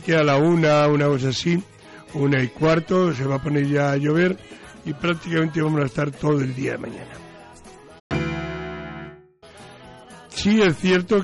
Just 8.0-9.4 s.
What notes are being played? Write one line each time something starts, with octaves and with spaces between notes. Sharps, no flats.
D2 E3 D7